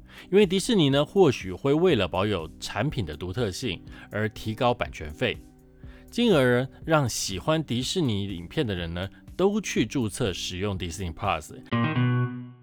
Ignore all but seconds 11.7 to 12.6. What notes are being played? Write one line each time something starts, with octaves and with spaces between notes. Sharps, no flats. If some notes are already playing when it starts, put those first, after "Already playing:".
A#2
D#3
B2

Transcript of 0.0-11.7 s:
因为迪士尼呢，或许会为了保有产品的独特性而提高版权费。进而让喜欢迪士尼影片的人呢，都去注册使用迪士尼 Plus，